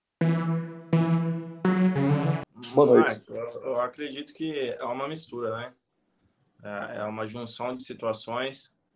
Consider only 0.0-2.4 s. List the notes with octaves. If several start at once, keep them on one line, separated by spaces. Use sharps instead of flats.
E3
E3
F#3
C#3
D3
E3